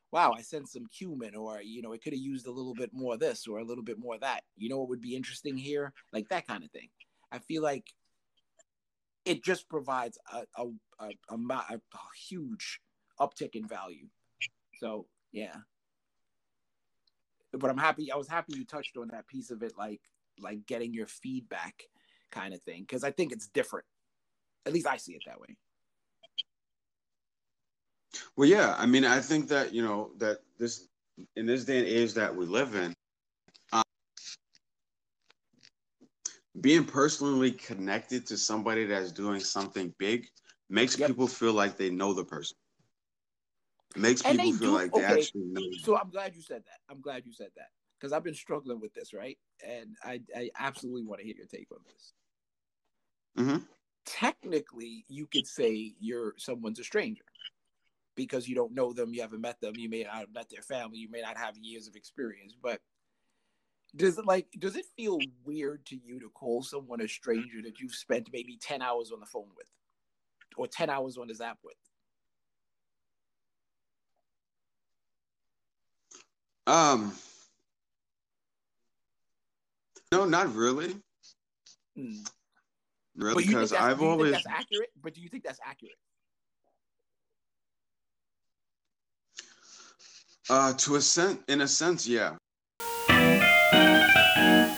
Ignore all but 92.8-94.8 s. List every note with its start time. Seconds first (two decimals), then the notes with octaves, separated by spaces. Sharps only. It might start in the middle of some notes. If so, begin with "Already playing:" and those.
Already playing: A#4
93.09 E3 G3 B3 E4 D5 E5
93.41 D#5 F5
93.72 F#3 A#3 D#4 F#5
93.80 G5
93.87 F#5
93.94 G5
94.01 F#5
94.09 G5
94.16 E5 F#5
94.36 F#3 A#3 D#4 F#5 G#5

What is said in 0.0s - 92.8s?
wow i sent some cumin or you know it could have used a little bit more of this or a little bit more of that. You know what would be interesting here? Like that kind of thing. I feel like it just provides a a, a, a, a, a huge uptick in value. So yeah. But i'm happy i was happy you touched on that piece of it like like getting your feedback kind of thing because i think it's different. At least i see it that way Well, yeah. I mean, I think that you know that this in this day and age that we live in, um, being personally connected to somebody that's doing something big makes Yep. people feel like they know the person. It makes And people feel do- like they okay. actually know. So I'm glad you said that. I'm glad you said that because I've been struggling with this, right? And I, I absolutely want to hear your take on this. Mhm. Technically, you could say you're someone's a stranger because you don't know them, you haven't met them, you may not have met their family, you may not have years of experience, but Does it like does it feel weird to you to call someone a stranger that you've spent maybe 10 hours on the phone with or 10 hours on this app with? Um, no, not really. Hmm. Really, But you think because I've do you think always that's accurate? But do you think that's accurate? Uh to a sense in a sense, yeah.